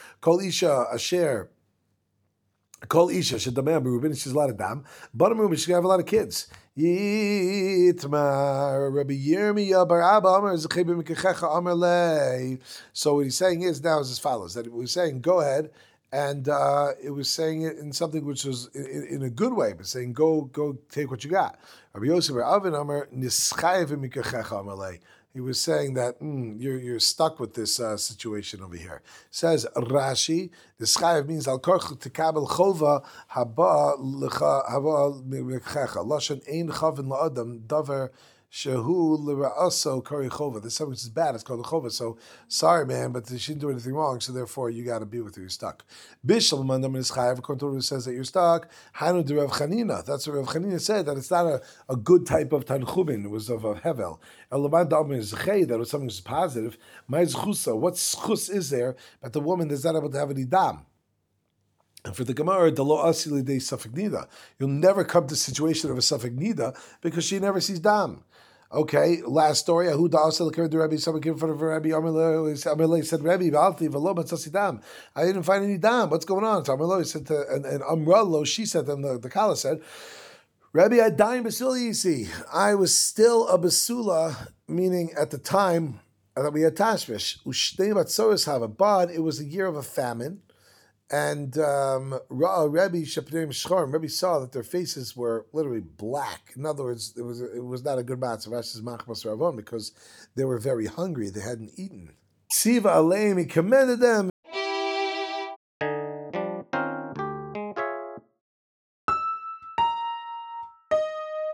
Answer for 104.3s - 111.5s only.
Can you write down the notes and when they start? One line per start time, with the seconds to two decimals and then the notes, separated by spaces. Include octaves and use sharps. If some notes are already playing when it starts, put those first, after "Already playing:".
104.48 E4 G4
105.81 D3 D#4 D#5 G#5
106.33 F3 G3 D4
106.73 D#3 C4 C#4 F4 A#4 C5
107.16 D2 G4
107.55 G#3
107.76 F4 G#4 C#5 E5
109.08 E6
109.78 A#5
110.91 D#5